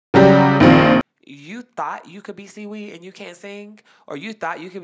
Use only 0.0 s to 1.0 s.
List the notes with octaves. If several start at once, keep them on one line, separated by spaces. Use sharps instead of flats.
C#3 F#3 G3 G4
A#1 D#3 C4 F4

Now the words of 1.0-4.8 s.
You thought you could be seaweed and you can't sing, or you thought you could